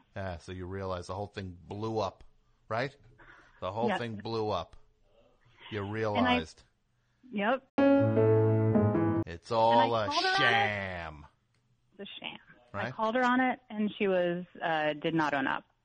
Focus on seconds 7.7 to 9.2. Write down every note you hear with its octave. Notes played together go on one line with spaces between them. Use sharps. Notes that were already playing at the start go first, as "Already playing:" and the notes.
C#4
A2
A3
G#2 G#3
E3